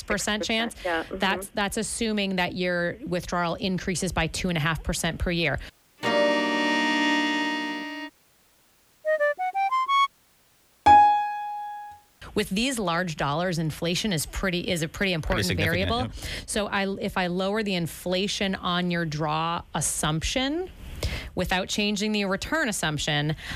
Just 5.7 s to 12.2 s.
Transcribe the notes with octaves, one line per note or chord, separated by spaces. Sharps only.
F#3 G3 A#3 D4 D#4
D#5
D5
F#5
G5
C6
C#6
G#5